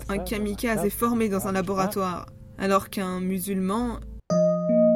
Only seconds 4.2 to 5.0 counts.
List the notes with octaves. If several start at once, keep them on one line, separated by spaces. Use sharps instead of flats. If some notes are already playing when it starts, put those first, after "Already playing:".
F3 D#5
A#3